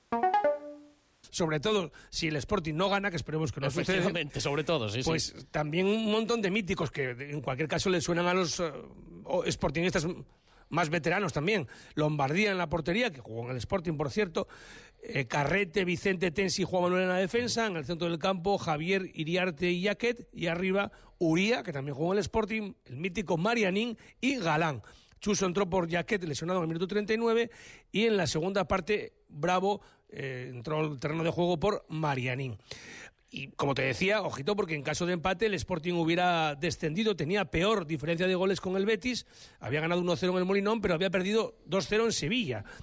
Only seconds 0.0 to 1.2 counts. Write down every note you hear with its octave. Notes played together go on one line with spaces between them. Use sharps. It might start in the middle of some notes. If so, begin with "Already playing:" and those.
A#3
F#4
G#4
D4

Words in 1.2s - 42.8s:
Sobre todo si el Sporting no gana, que esperemos que no suceda. sobre todo, sí, Pues también un montón de míticos que en cualquier caso le suenan a los uh, sportingistas más veteranos también. Lombardía en la portería, que jugó en el Sporting, por cierto. Eh, Carrete, Vicente Tensi, Juan Manuel en la defensa. En el centro del campo, Javier, Iriarte y Yaquet. Y arriba, Uría, que también jugó en el Sporting. El mítico Marianín y Galán. Chuso entró por Jaquet, lesionado en el minuto 39. Y en la segunda parte, Bravo eh, entró al terreno de juego por Marianín. Y como te decía, ojito, porque en caso de empate el Sporting hubiera descendido, tenía peor diferencia de goles con el Betis, había ganado 1-0 en el Molinón, pero había perdido 2-0 en Sevilla